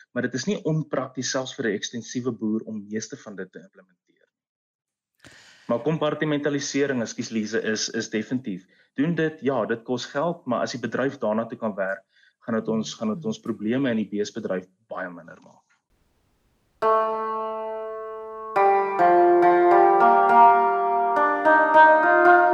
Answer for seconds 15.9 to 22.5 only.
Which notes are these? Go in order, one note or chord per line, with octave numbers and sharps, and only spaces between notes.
A3
G3
F3
F3
G3
A#3
A#3
D4
D#4
D#4
F4
F4